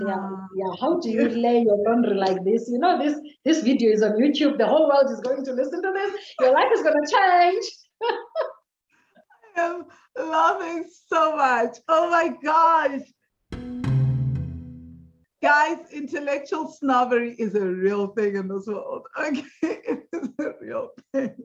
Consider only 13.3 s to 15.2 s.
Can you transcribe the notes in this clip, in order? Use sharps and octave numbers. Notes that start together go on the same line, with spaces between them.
B3
D2 C3
E2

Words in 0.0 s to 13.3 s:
yeah, yeah. How do you lay your laundry like this? You know, this this video is on YouTube. The whole world is going to listen to this. Your life is gonna change. am laughing so much. Oh my gosh.